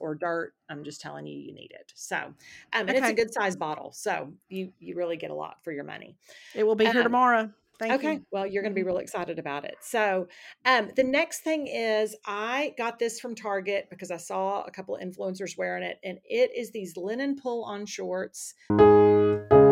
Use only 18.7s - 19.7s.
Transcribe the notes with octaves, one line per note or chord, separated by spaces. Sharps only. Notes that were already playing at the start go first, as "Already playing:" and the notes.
Already playing: G#2 G#3
G#4
C#3 G#3 G#4